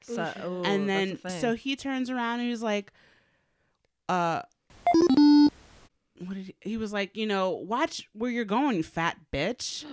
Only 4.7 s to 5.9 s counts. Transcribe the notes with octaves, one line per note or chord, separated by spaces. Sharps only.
F5
E4
F4
C4
D4